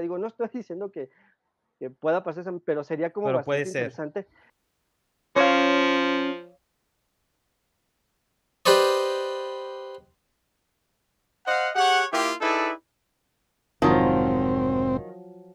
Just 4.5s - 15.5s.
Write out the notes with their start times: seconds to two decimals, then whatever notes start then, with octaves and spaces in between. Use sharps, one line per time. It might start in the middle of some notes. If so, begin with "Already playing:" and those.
5.36 F3 C#4 C#5 F5
8.66 G4 B4 C5 D5 D#5
11.46 C5 D#5 F5 F#5
11.75 G4 G#4 C#5 F#5
12.13 A#3 E4 F4 G4
12.41 D#4 E4 G#4 A4 B4 D5
13.82 F1 G#2 D#3 F3 F#3 C4 F4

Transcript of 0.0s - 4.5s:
Digo, no estoy diciendo que que pueda pasar, pero sería como bastante interesante.